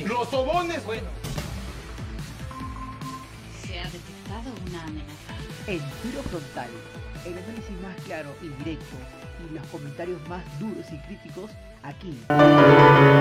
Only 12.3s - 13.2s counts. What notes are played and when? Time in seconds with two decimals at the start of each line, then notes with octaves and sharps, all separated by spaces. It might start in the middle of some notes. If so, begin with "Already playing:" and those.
Already playing: D3
12.39 E3 D5
12.58 C#3 B4
12.69 A4
12.77 C#3 B4
12.96 C#3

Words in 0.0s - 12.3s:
los sobones. Bueno, Se ha detectado una amenaza. En Tiro Frontal, el análisis más claro y directo y los comentarios más duros y críticos aquí